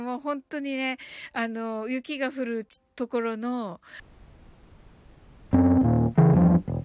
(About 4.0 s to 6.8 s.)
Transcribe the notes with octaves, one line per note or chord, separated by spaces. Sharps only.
F#2 C4
D#1 A#2
C#3 E3
E2 G2 F3
E1